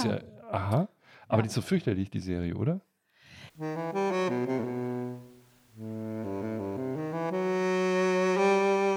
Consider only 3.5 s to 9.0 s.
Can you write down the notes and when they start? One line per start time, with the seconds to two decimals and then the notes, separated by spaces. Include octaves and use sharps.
3.58 D#3
3.76 E3
3.93 G3
4.11 F#3
4.29 B2
4.46 C3
4.59 A2
4.64 B2
5.71 A2
6.24 G2
6.42 A2
6.59 G2
6.77 C3
6.96 D#3
7.12 E3
7.31 F#3
8.37 G3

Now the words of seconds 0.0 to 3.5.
ist ja, aha. Aber Ja. die ist so fürchterlich, die Serie, oder?